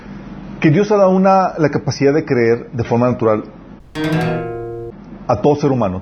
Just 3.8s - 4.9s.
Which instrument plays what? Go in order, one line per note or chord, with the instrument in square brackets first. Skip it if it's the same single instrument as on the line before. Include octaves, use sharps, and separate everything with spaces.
[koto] D#3
E3
B2
A#2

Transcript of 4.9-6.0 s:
a todo ser humano.